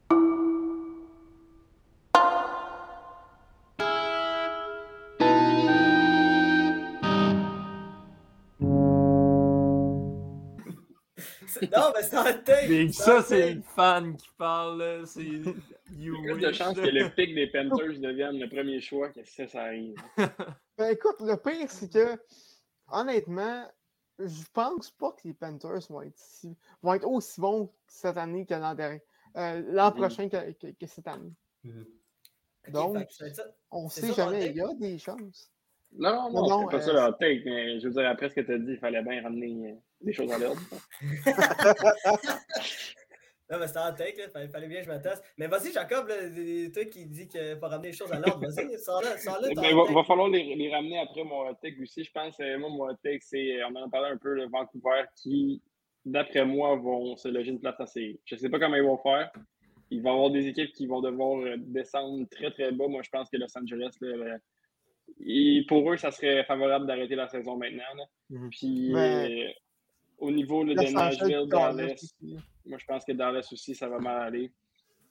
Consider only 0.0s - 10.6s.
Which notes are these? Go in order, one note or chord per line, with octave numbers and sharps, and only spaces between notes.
E4
F4
E4 G#4 E6 F6
B2 D#4 E4 B4 A5
F2 G5
E2 G2 G3 D#4
G1 C#3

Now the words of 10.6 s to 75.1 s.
non, mais c'est un take! ça, c'est une fan qui parle. C'est Il y a plus de chance que le pic des Panthers devienne le premier choix que ça, ça arrive. ben écoute, le pire, c'est que, honnêtement, je pense pas que les Panthers vont être, vont être aussi bons cette année que l'an dernier. Euh, l'an mm-hmm. prochain que, cette année. Donc, on ne sait jamais, il y a des chances. Non, non, non, c'est pas ça euh, leur take, mais je veux dire, après ce que tu as dit, il fallait bien ramener euh, des choses à l'ordre. non, mais c'était en take, il fallait, fallait, bien que je m'attasse. Mais vas-y, Jacob, toi qui dis qu'il faut ramener des choses à l'ordre, vas-y, sors-le, sors-le. Il va, va, falloir les, les, ramener après mon take aussi. Je pense, euh, moi, mon take, c'est, on en a parlé un peu, le Vancouver, qui, d'après moi, vont se loger une place assez. Je ne sais pas comment ils vont faire il va y avoir des équipes qui vont devoir euh, descendre très, très bas. Moi, je pense que Los Angeles, là, pour eux, ça serait favorable d'arrêter la saison maintenant. Mhm. Puis, euh, au niveau de Nashville, Dallas, moi, je pense que Dallas aussi, ça va mal aller.